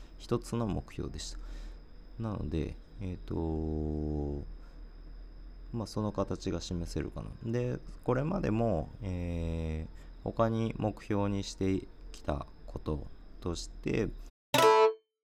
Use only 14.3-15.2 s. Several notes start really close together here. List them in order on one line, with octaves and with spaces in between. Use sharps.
D4 E4 A3